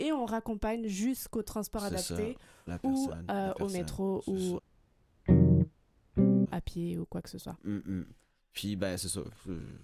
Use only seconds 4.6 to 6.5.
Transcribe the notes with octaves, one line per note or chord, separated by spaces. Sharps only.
F2 C3 D#3 F#3
B2 G3 C4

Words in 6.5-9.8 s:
à pied ou quoi que ce soit. Mm, mm. Puis, ben, c'est ça.